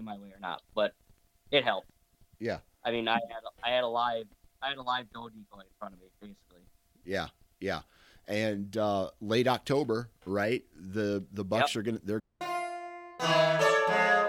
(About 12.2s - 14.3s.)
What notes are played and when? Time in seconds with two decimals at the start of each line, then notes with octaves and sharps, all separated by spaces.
12.41 F4
13.20 D#3 E3 B3
13.59 A4 C#5 D5
13.87 F2 G#3